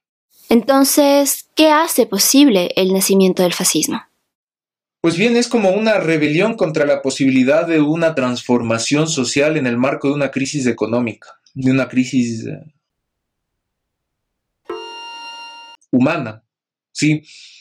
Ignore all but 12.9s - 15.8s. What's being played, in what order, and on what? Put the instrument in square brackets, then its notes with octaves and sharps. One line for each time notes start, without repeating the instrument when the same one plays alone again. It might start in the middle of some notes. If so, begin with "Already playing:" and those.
[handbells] F4 G4 A4 [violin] A#5 F6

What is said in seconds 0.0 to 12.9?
Entonces, ¿qué hace posible el nacimiento del fascismo? Pues bien, es como una rebelión contra la posibilidad de una transformación social en el marco de una crisis económica, de una crisis eh,